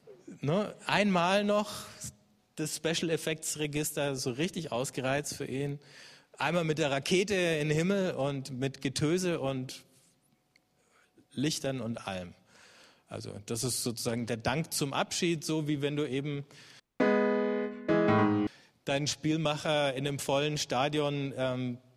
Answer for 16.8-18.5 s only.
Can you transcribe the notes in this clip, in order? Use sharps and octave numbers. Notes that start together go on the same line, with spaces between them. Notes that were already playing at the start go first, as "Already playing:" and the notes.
G#3 B3
E3 G#3
A2
G#2